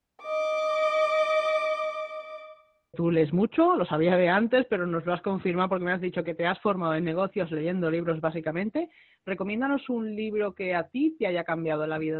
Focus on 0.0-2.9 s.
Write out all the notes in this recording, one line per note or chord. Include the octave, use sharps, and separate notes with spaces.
D#5 D6